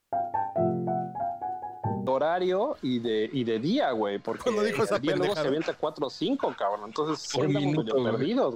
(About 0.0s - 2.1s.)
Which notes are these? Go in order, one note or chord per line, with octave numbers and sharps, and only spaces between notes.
F5 G5
G5 A5
C3 F3 A3 E5 F#5
E5 F#5
G#5
F5 G5
F#5 G#5
F#5 G#5
B2 G3 A#3 G5 A5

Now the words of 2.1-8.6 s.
horario y de, y de día, güey. Porque Cuando dijo esa el día luego se pendejada. avienta 4 o 5, cabrón. Entonces minuto, medio güey. perdidos,